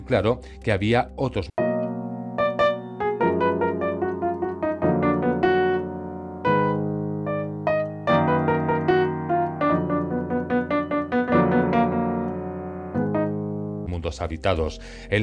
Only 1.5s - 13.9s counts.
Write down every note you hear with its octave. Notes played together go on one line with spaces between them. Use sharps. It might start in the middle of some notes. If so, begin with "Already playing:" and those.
B2 F#3 A#3 D#5
D5
D5
G#4
F#2 F3 G#3 A#4
B4
A#4
D5
F#4
F4
F#4
D#4
F2 D3 F#3 A#3 D#4
D4
B3
F#4
G#2 D#3 G#3 B4
D5
D#5
F#2 D#3 A#3 D5
B4
A#4
A#4
F#4
F4
D4
F2 D3 F#3 D#4
D4
B3
B3
B3
D4
D4
B3
B3
F2 D3 F#3 A#3 D4
B3
A#3
A#3
G#2 D#3 G#3 B3
D#4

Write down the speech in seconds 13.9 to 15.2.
mundos habitados. En